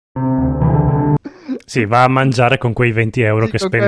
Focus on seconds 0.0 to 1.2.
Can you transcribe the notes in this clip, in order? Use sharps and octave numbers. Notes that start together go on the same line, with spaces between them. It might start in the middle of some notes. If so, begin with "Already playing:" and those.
C3
D2
C3 E3
D3
C2 D3